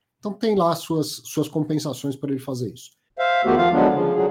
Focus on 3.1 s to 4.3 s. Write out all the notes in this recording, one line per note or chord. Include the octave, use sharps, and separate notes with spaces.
C5 E5 F5
E2 D#3 A3 B3 F#4 G4
F3 F4 F5
D3 F3 F#3 G#3 B3 D4
C#3 F3
D3 F#3 G#4